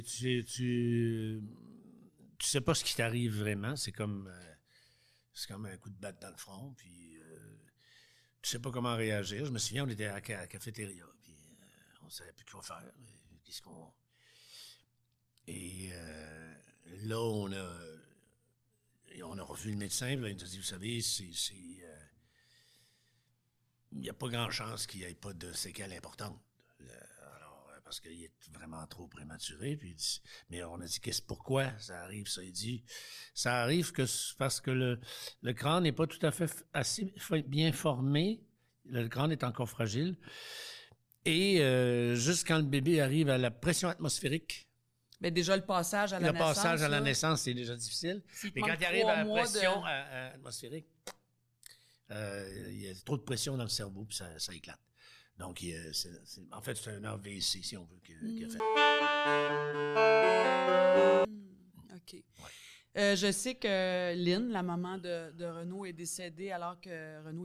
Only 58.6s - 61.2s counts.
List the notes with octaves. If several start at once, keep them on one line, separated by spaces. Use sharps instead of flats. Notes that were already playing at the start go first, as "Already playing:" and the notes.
Already playing: A3
D4
D4
D3
D3
D3
A3
F#3
C4
F#3
G2